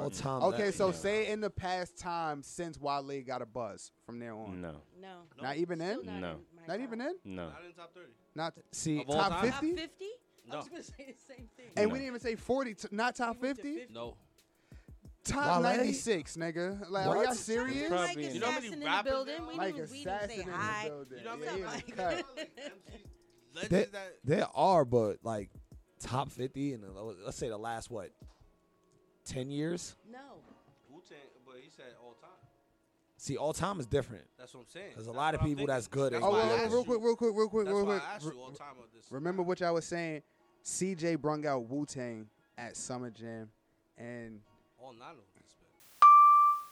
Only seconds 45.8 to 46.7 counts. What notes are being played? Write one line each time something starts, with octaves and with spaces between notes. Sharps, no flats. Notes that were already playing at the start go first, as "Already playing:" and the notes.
D6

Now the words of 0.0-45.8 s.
All time, Okay, that- so no. say in the past time since Wale got a buzz from there on. No. No. Not even in? Still not No. in Not even in? No. Not in top thirty. Not See, Of top time? Top 50? 50? I No. was going to say the same thing. And No. we didn't even say 40, t- not top 50? No. Top Wale? 96, nigga. Like, are y'all serious? Probably Mike You know how Assassin many in the building. We are? Mike didn't, we didn't say in hi. building. You know how Yeah, many he was Mike? cut. Legends There, there are, but like top 50 and let's say the last what 10 years. No. Wu Tang, but he said all time. See, all time is different. That's what I'm saying. There's a That's lot of what I'm people that's good That's Oh, why I wait, wait, real quick, real quick, real quick, That's real why quick. I you all time of this. Remember what y'all was saying? CJ brung out Wu Tang at Summer Jam, and All nine of them can spit.